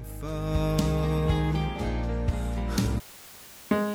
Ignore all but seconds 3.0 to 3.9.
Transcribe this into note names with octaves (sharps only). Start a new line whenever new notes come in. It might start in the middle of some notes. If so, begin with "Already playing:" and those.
G#3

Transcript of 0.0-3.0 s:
方和